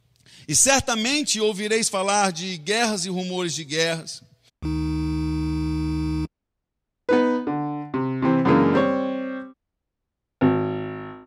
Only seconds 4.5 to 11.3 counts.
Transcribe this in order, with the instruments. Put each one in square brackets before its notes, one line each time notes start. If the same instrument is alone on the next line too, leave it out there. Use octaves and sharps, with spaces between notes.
[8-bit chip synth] D2 D#3 D#4
[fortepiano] B3 D#4 B4
D3
C3
C3 E3 C4
F#2 C#3 E3 G#3 A#3 D4
G3 C4 C#5
G#1